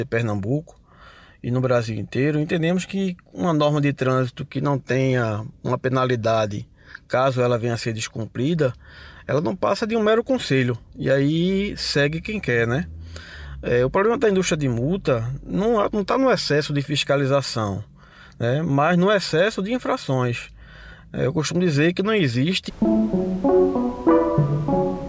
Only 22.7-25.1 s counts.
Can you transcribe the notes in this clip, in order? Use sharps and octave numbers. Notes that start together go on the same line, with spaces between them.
A3 E4
F#3
C#4 F#4
B3
E4 B4 D5
D3
F#3 C#4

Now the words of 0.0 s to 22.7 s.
de Pernambuco e no Brasil inteiro, entendemos que uma norma de trânsito que não tenha uma penalidade caso ela venha a ser descumprida, ela não passa de um mero conselho. E aí segue quem quer, né? É, o problema da indústria de multa não está no excesso de fiscalização, né? mas no excesso de infrações. É, eu costumo dizer que não existe